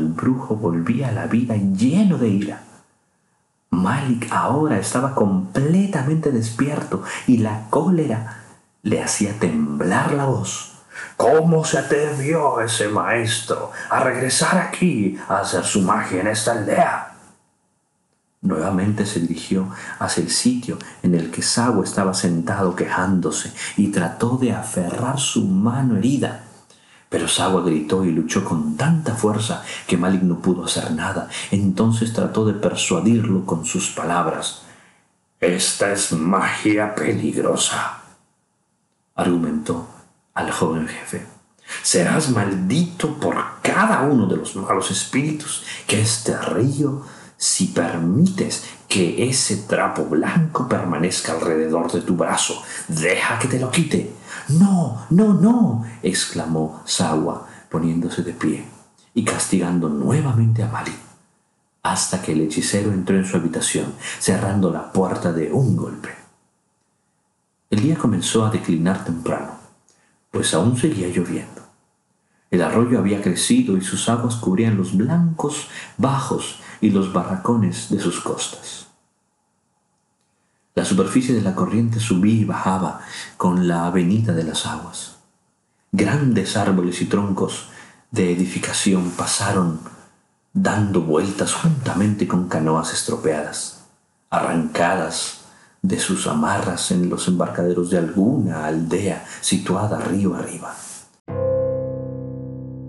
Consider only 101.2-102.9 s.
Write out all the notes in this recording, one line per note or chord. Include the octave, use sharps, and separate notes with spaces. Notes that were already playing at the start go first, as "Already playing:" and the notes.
C2 G2